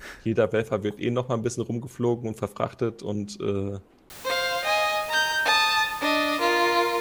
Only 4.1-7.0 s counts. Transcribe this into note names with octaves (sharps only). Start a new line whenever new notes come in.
C5 F5
D#5 G#5
A#5 G6
A5 D#6
D4 D#5
F4 A#4